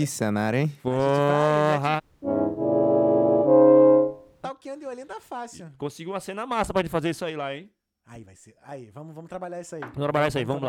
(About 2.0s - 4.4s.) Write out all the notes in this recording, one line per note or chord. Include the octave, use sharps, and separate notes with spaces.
E2 G#2 C#4 E4
F2 A#2 C#3 E4 G#4 D5
C#3 D#4 C5